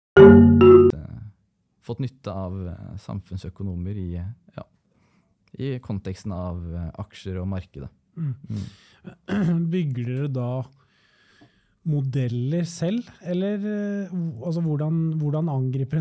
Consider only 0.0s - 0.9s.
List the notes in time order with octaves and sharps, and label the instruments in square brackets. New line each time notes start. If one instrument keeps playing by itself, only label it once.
[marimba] F#2 D3 G3 A#3 G4
F#4
F4